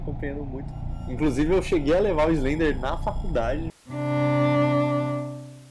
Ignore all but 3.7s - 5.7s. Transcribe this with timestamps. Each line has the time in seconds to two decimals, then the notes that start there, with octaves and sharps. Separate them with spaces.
3.90 C3 D4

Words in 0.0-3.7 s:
compreendo muito. Inclusive eu cheguei a levar o Slender na faculdade,